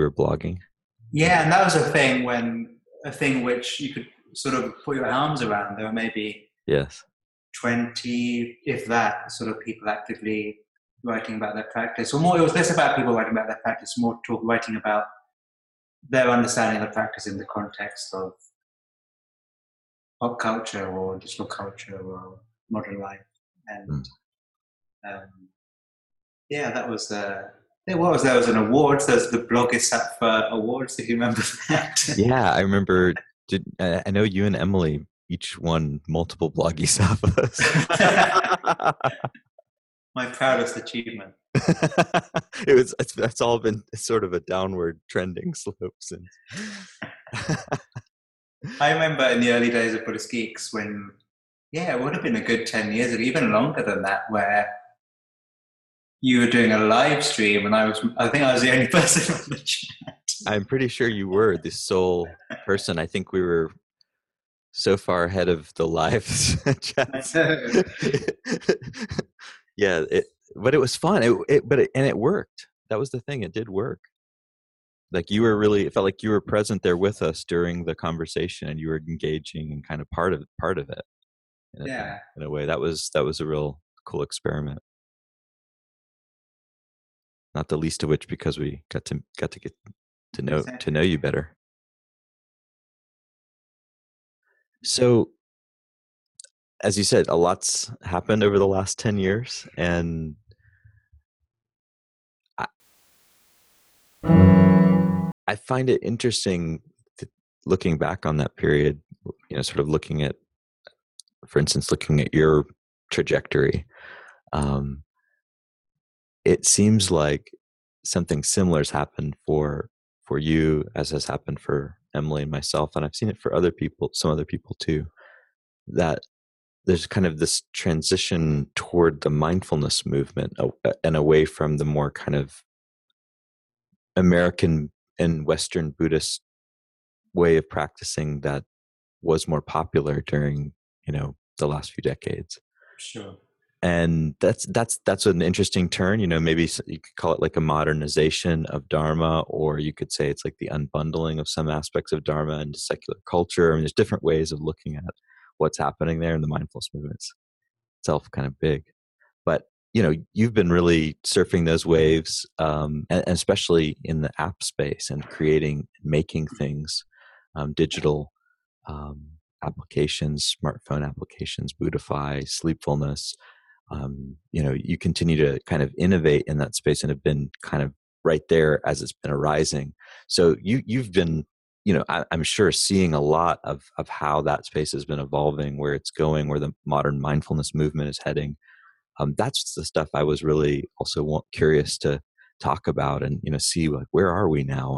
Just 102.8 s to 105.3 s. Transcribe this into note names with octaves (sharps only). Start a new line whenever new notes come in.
F#2 E3